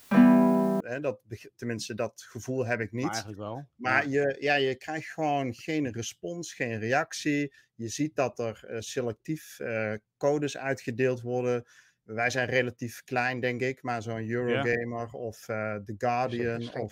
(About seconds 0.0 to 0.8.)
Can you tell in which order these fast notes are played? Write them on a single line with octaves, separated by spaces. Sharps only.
G3 E3 B3